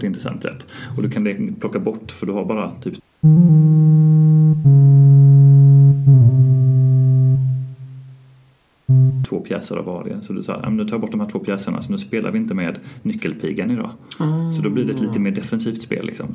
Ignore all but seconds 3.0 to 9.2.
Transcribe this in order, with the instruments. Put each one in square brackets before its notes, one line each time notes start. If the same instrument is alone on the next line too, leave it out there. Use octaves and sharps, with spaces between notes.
[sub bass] D#3
F3
D#3
C#3
C#3
C3
A#2
C3
C3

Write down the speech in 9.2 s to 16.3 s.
två pjäser av varje. Så du sa, nu tar jag bort de här två pjäserna så nu spelar vi inte med nyckelpigan idag. Så då blir det ett lite mer defensivt spel liksom.